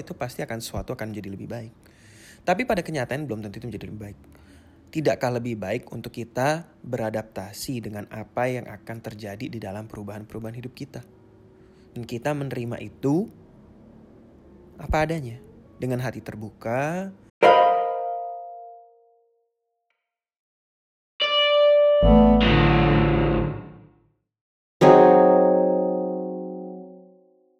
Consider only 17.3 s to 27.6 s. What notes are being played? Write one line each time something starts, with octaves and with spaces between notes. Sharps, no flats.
A#4 C5 D#5 F5 B5
D5
A1 A3 B3
A2 D3 D#3 F#3
F#3 C4 D#4 G#4